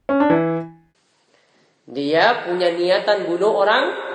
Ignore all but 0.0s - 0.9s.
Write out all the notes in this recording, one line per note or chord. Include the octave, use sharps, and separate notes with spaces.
C#4
D4
E3 E4